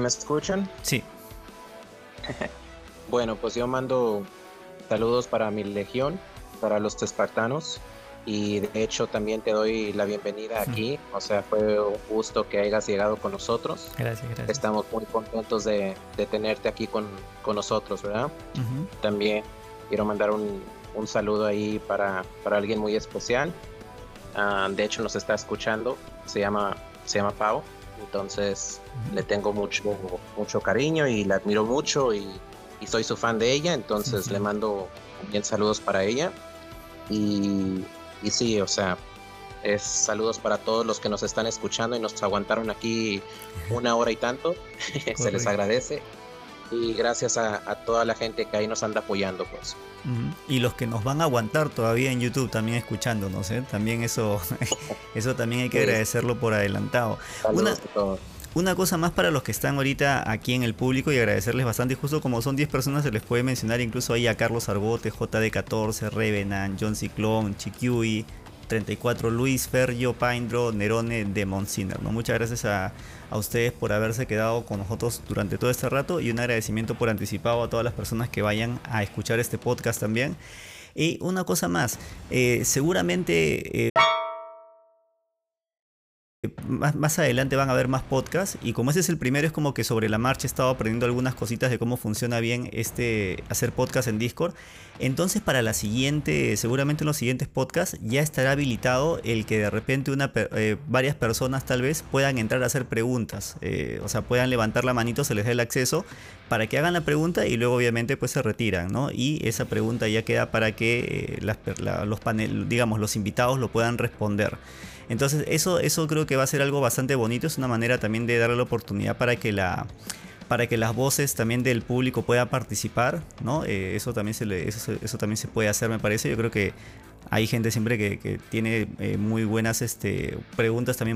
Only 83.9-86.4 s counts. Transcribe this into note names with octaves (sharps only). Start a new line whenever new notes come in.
E5 A#5 C#6 D6